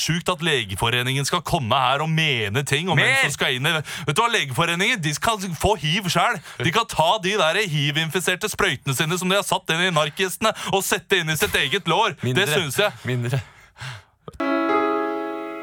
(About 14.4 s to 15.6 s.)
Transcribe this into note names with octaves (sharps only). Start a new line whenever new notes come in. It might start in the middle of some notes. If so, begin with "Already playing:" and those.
Already playing: C#4 E4
G#4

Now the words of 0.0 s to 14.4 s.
sjukt at Legeforeningen skal komme her og mene ting om hvem som skal inn i Vet du hva, Legeforeningen de skal få hiv sjøl. De kan ta de der hiv-infiserte sprøytene sine som de har satt inn i narkistene, og sette inn i sitt eget lår. Det syns jeg. Mindre. Vet